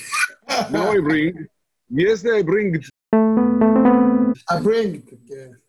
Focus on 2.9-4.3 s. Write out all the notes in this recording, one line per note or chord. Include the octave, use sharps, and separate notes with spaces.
A3
B3
A3
C4
B3